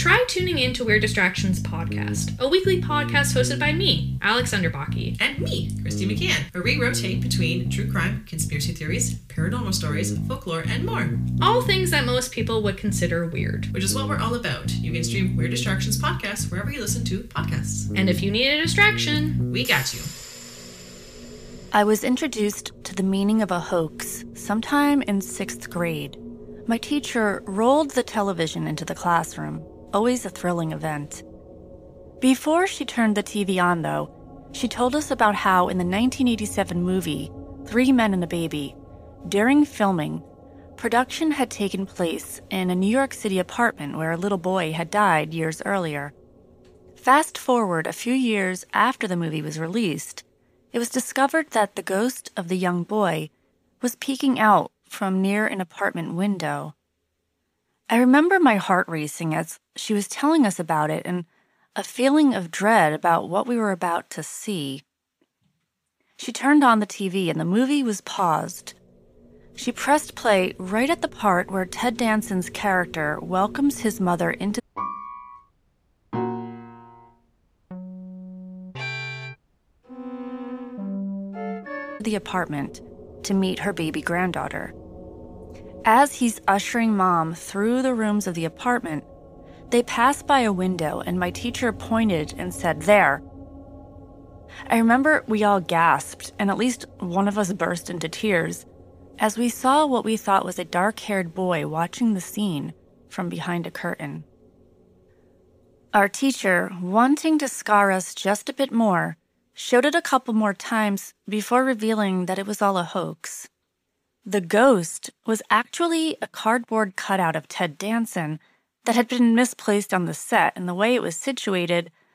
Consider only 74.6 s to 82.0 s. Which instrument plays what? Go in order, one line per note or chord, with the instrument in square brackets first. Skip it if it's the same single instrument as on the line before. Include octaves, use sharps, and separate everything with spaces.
[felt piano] B5 C#6 D6
[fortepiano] A#2 F#4
[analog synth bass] F#3
[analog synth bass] C3 [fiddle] A3 G5
[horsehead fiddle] B3 C4
[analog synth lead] G3
[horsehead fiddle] A4 F5
[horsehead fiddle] D4 C#5 [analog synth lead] A6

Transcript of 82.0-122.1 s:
the apartment to meet her baby granddaughter. As he's ushering mom through the rooms of the apartment, they pass by a window and my teacher pointed and said, There. I remember we all gasped, and at least one of us burst into tears as we saw what we thought was a dark haired boy watching the scene from behind a curtain. Our teacher, wanting to scar us just a bit more, showed it a couple more times before revealing that it was all a hoax. The ghost was actually a cardboard cutout of Ted Danson that had been misplaced on the set, and the way it was situated